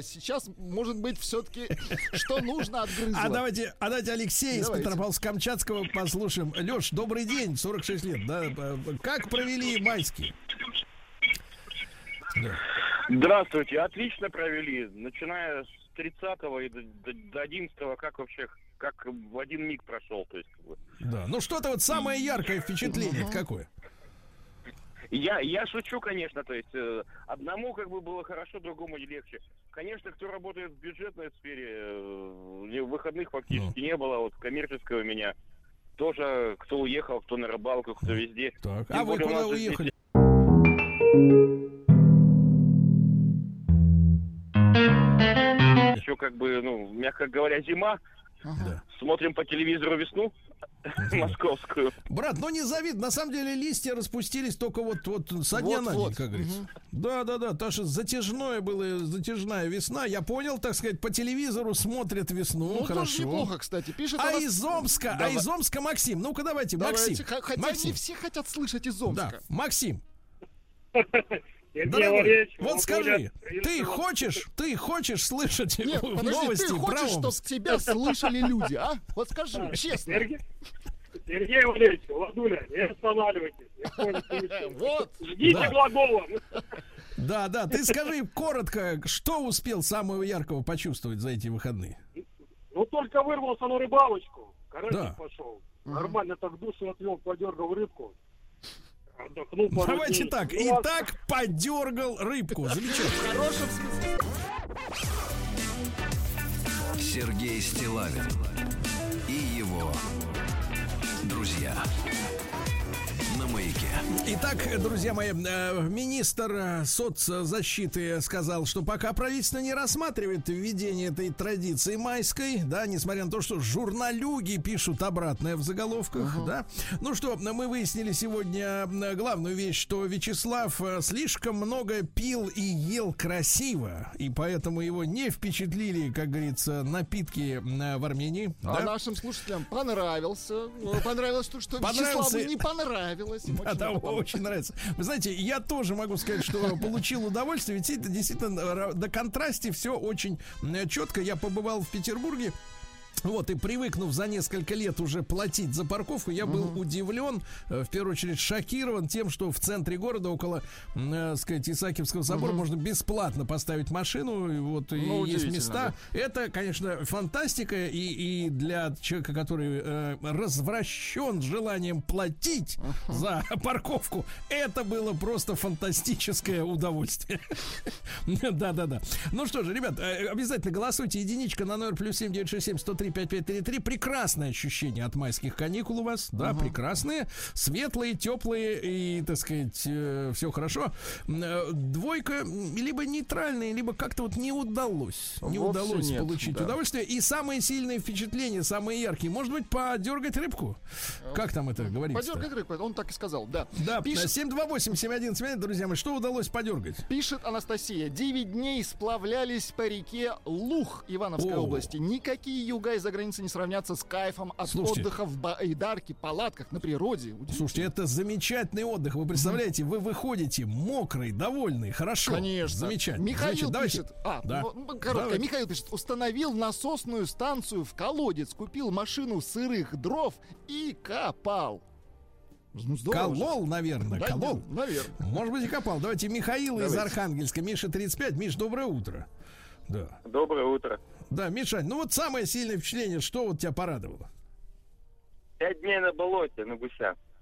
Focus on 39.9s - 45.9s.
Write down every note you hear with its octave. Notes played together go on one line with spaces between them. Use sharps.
C2
E2
D7
E7
A#4
C#3
G#4
A#2 D#3 G3 B3
E2
G#2
A#3
C#2
A3
C4
C3
B3